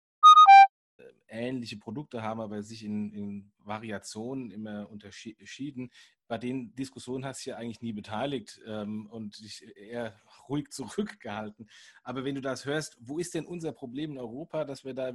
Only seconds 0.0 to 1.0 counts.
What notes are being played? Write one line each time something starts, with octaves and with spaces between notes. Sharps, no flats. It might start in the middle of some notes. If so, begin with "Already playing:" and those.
D#6
D#6
G5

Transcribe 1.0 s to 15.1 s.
ähnliche Produkte haben, aber sich in, in Variationen immer unterschieden, bei den Diskussionen hast du ja eigentlich nie beteiligt ähm, und dich eher ruhig zurückgehalten. Aber wenn du das hörst, wo ist denn unser Problem in Europa, dass wir da